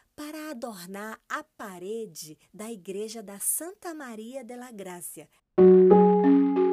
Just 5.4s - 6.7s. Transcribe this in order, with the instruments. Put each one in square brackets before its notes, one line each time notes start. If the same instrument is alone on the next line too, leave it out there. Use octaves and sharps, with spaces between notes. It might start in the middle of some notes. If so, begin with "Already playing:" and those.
[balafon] F#3 [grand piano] F#4
[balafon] F#3 [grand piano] G#4
[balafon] C#4
F#4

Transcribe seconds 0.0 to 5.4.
para adornar a parede da Igreja da Santa Maria della Grazia,